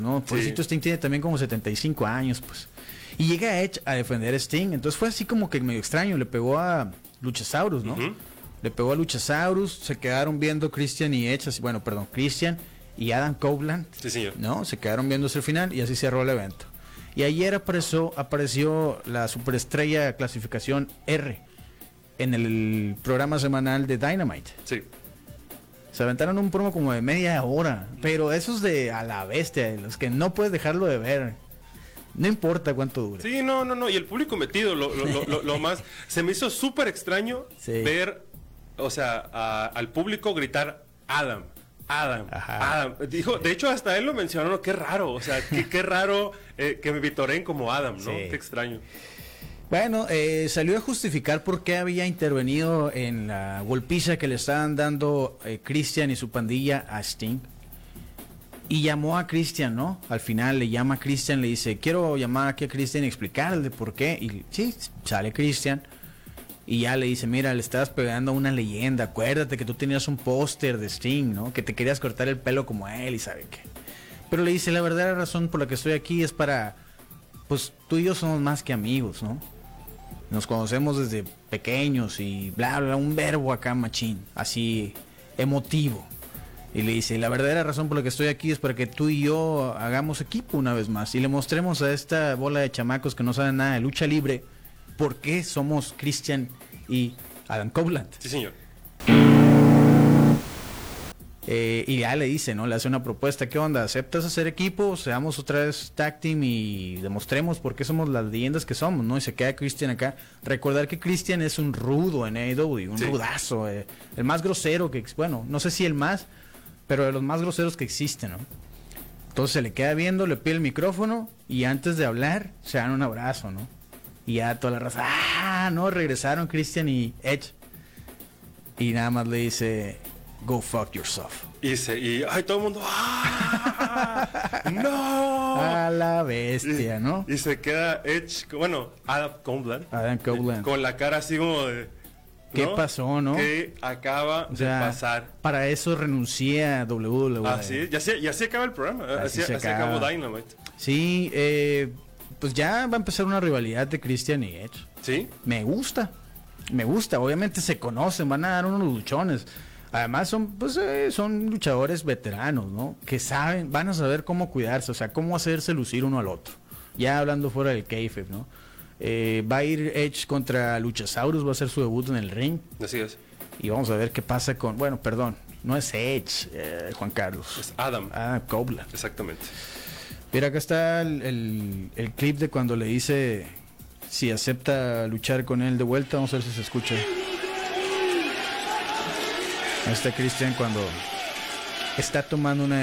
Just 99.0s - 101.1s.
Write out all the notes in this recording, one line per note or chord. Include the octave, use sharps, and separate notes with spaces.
A#2 D3